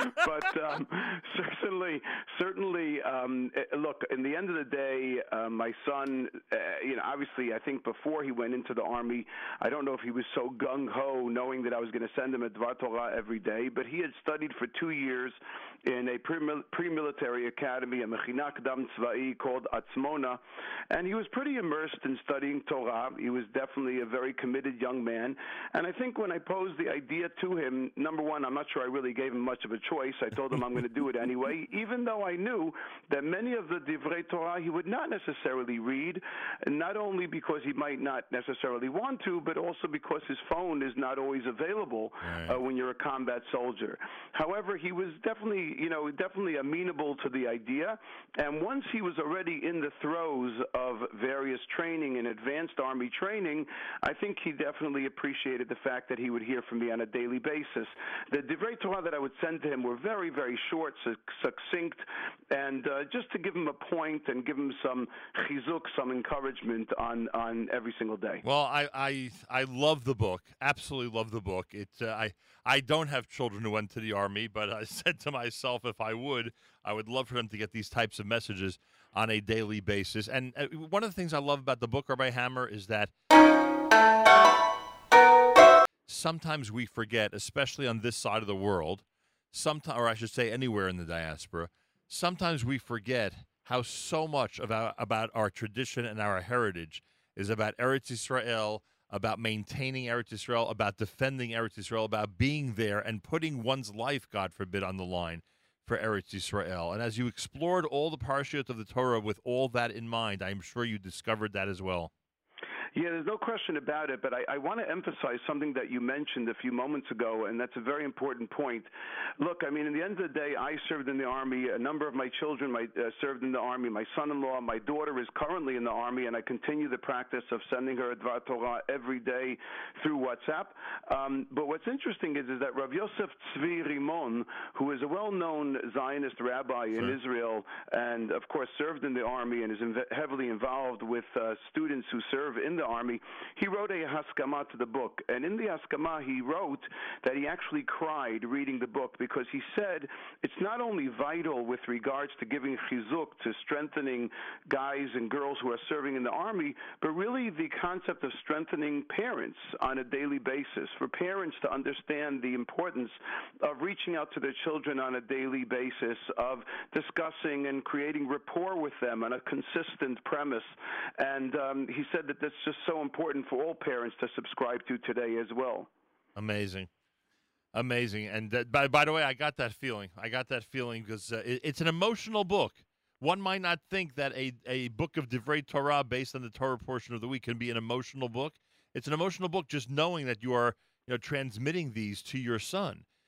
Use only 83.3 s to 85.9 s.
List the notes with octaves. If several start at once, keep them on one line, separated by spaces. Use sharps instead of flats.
F3 C#4 D#4
A3
G3 A3 F#5
B5
B3 A#4
F#4 C5 E5